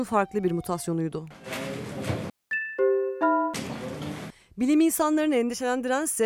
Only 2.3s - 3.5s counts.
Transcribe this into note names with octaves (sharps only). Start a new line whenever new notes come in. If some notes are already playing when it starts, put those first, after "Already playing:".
A6 E7
G4 C5
D#4 E5 B5 F6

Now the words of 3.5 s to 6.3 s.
Bilim insanlarını endişelendirense